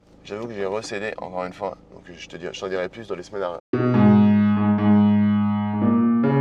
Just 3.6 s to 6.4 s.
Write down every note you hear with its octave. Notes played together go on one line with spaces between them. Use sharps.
B2
G#2
G#2
G#2
G#2
A#2
C#3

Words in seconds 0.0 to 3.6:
j'avoue que j'ai recédé, encore une fois, donc je te je t'en dirai plus dans les semaines